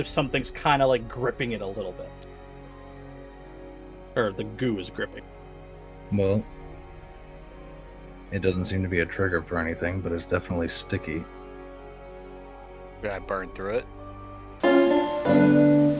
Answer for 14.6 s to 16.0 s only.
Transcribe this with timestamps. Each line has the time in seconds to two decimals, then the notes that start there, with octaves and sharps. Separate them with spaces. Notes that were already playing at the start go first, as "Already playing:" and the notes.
14.63 A#3 C#4 F4
14.90 D4
15.25 D2 B3 D4 B4 F5